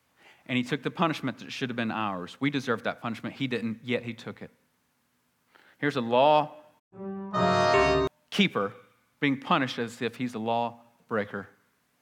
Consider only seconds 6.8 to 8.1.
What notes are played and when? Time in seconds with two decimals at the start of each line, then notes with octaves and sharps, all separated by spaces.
6.93 G3
7.34 G#2 C#3 F#3 A3 A#3 D#5
7.74 C#2 D3 C#4 G4